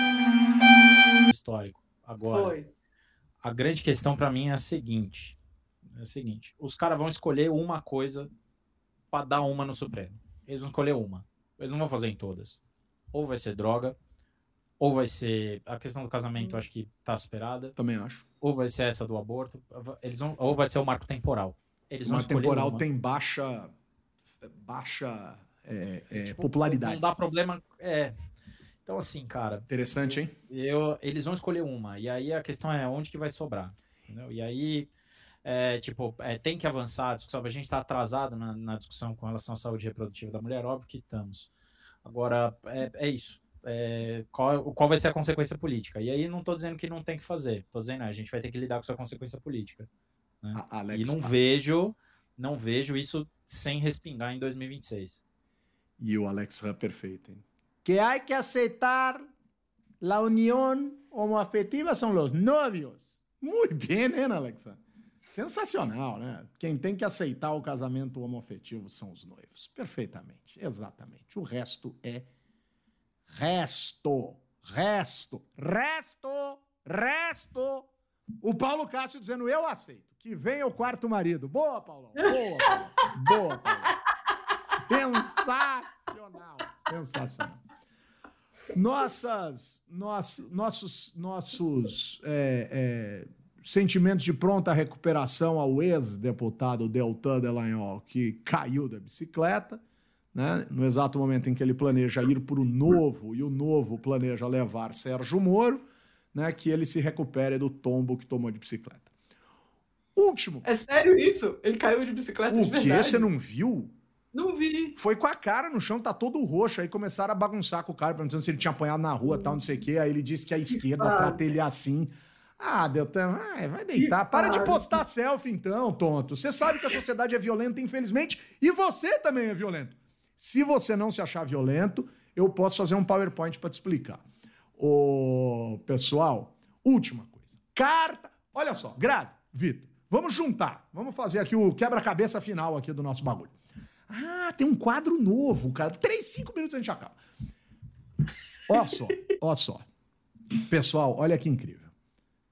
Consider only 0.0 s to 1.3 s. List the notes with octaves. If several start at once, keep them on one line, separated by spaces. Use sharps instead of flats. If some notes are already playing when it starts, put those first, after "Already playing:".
Already playing: B3 G5
A#3
G5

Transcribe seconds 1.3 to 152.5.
histórico. Agora, Foi. a grande questão para mim é a seguinte: é a seguinte, os caras vão escolher uma coisa para dar uma no Supremo. Eles vão escolher uma. Eles não vão fazer em todas. Ou vai ser droga, ou vai ser a questão do casamento, eu acho que tá superada, Também acho. ou vai ser essa do aborto, eles vão, ou vai ser o marco temporal. Eles Uma escolher temporal uma. tem baixa baixa é, é, Tipo, popularidade. Não dá problema, é. Então assim, cara, Interessante, hein? Eu, eles vão escolher uma, e aí a questão é onde que vai sobrar, entendeu? E aí, é, tipo, é, tem que avançar a discussão, a gente está atrasado na, na discussão com relação à saúde reprodutiva da mulher, óbvio que estamos. Agora, é, é isso. É, qual, qual vai ser a consequência política? E aí não estou dizendo que não tem que fazer, estou dizendo, a gente vai ter que lidar com essa consequência política. né? A- Alex, e não a- vejo, não vejo isso sem respingar em 2026. E o Alex Ram perfeito, hein? Que hay que aceitar la unión homoafetiva são los novios. Muito bem, né, Alexa? Sensacional, né? Quem tem que aceitar o casamento homoafetivo são os noivos. Perfeitamente, exatamente. O resto é resto, resto, resto, resto. O Paulo Cássio dizendo, eu aceito. Que venha o quarto marido. Boa, Paulão. Boa, Paulo. Boa, Paulo. Sensacional. Sensacional. Nossas, noss- nossos, nossos é, é, sentimentos de pronta recuperação ao ex-deputado Deltan Delagnol, que caiu da bicicleta, né, no exato momento em que ele planeja ir para o novo, e o novo planeja levar Sérgio Moro, né, que ele se recupere do tombo que tomou de bicicleta. Último. É sério isso? Ele caiu de bicicleta de O que? verdade? Você não viu? Não vi. Foi com a cara no chão, tá todo roxo. Aí começaram a bagunçar com o cara, perguntando se ele tinha apanhado na rua, tal, não sei o quê. Aí ele disse que a esquerda fase. trata ele assim. Ah, Deltan, vai, vai deitar. Que Para de postar selfie, então, tonto. Você sabe que a sociedade é violenta, infelizmente, e você também é violento. Se você não se achar violento, eu posso fazer um PowerPoint para te explicar. Ô, pessoal, última coisa. Carta. Olha só, Grazi, Vitor, vamos juntar. Vamos fazer aqui o quebra-cabeça final aqui do nosso bagulho. Ah, tem um quadro novo, cara. Três, cinco minutos a gente acaba. Olha só, olha só. Pessoal, olha que incrível.